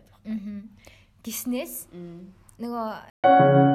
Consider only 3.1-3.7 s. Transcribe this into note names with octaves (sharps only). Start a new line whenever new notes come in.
C#4 F#5
C#3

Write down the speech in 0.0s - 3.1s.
байхгүй. Гиснээс нөгөө